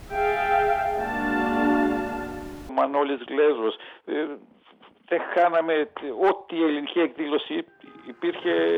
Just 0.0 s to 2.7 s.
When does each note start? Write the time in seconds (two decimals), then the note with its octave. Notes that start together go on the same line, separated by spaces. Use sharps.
0.13 G#4 E5 F5 G5 A5
0.95 G#3 A#3 D4 F#4 F5 A5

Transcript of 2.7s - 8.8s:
Μανώλης Γλέζος, ε, δεν χάναμε ό,τι ελληνική εκδήλωση υπήρχε,